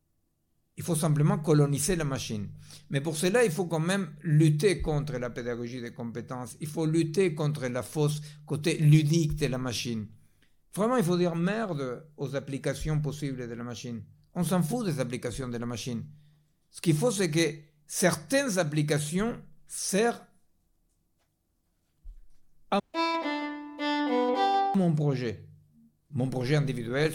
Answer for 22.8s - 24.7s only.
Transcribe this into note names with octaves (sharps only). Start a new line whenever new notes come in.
E4
D4
D4
B3
G4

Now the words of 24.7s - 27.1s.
mon projet mon projet individuel,